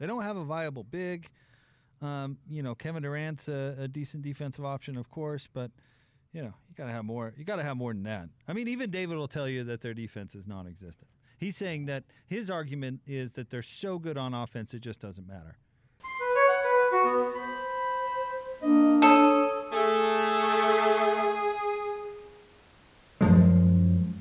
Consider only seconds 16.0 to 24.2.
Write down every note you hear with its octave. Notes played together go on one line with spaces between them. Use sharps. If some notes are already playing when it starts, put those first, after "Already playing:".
C6
B4
C#5
F#5
B4
F#4
B3
C5 B5
A#3 D4 D#5
A4 C#5 D#6
A3 G#4
F#2 F3 G#3